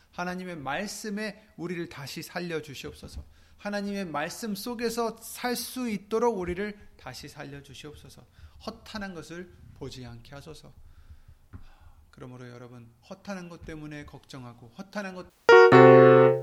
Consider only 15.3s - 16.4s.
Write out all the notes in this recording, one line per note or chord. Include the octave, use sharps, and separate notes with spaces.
F#4 A#4
C3 F#4 A4 C5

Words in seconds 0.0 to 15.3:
하나님의 말씀에 우리를 다시 살려 주시옵소서. 하나님의 말씀 속에서 살수 있도록 우리를 다시 살려 주시옵소서. 허탄한 것을 보지 않게 하소서. 그러므로 여러분 허탄한 것 때문에 걱정하고 허탄한 것